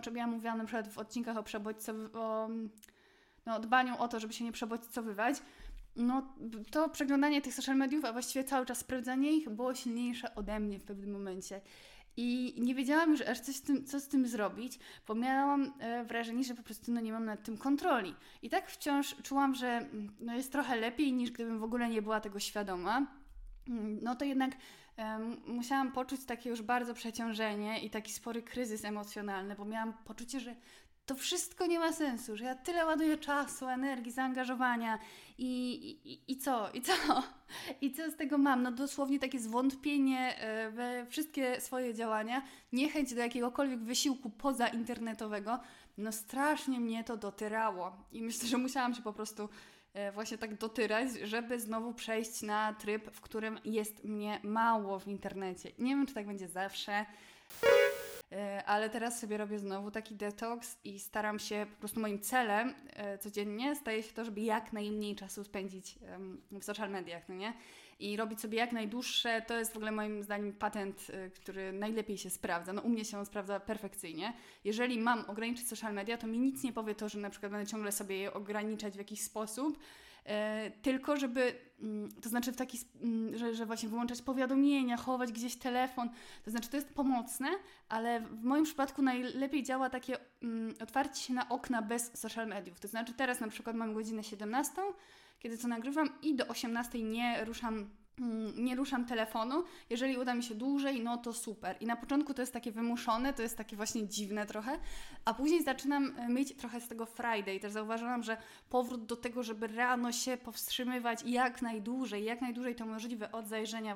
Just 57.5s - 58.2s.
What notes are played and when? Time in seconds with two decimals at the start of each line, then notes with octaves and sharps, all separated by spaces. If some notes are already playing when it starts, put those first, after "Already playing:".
57.63 A#4
57.66 C#5
57.69 B4
57.71 G#4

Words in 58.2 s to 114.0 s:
ale teraz sobie robię znowu taki detoks i staram się, po prostu moim celem e, codziennie staje się to, żeby jak najmniej czasu spędzić w social mediach, no nie? I robić sobie jak najdłuższe, to jest w ogóle moim zdaniem patent, e, który najlepiej się sprawdza. No u mnie się on sprawdza perfekcyjnie. Jeżeli mam ograniczyć social media, to mi nic nie powie to, że na przykład będę ciągle sobie je ograniczać w jakiś sposób, E, tylko żeby, mm, to znaczy w taki, mm, że, że właśnie wyłączać powiadomienia, chować gdzieś telefon, to znaczy to jest pomocne, ale w moim przypadku najlepiej działa takie mm, otwarcie się na okna bez social mediów. To znaczy teraz na przykład mam godzinę 17, kiedy co nagrywam i do 18 nie ruszam nie ruszam telefonu. Jeżeli uda mi się dłużej, no to super. I na początku to jest takie wymuszone, to jest takie właśnie dziwne trochę, a później zaczynam e, mieć trochę z tego Friday. Też zauważyłam, że powrót do tego, żeby rano się powstrzymywać jak najdłużej, jak najdłużej to możliwe od zajrzenia